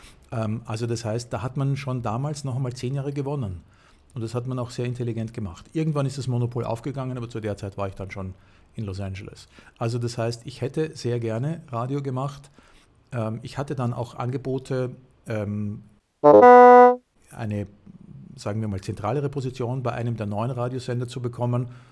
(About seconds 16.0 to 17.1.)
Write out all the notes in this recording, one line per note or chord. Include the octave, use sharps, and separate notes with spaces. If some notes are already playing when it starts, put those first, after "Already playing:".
D3
G#2
B3